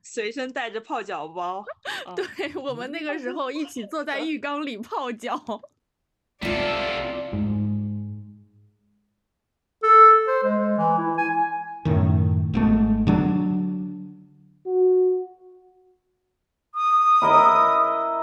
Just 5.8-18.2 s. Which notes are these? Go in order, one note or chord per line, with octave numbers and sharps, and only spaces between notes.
C2 C3 E4 F4 A4 D5
G#2
A4
C5
G#3
E3
E4
G#5
F#2 A2 D#3
G#1 G#2 A3
D3 F#3 D4
F#4
D#6
E4 A#4 D#5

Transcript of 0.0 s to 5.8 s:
随身带着泡脚包。嗯对我们那个时候一起坐在浴缸里泡脚，